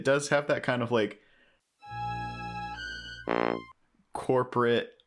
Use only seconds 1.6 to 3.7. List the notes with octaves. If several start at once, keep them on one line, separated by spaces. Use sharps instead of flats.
A#1 G#5 E6
F#6 G6
A#1 C6